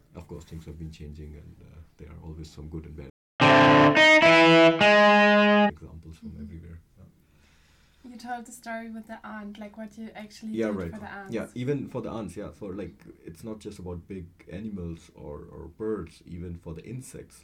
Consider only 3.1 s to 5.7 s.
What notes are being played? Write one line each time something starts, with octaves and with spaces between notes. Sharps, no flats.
D3 C4
D#4
E3 E4
G#3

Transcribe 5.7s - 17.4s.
examples from Mhm. everywhere. You told the story with the aunt, like what you actually Yeah, did right. for the ants. Yeah, even for the ants, yeah, for like it's not just about big animals or, or birds, even for the insects.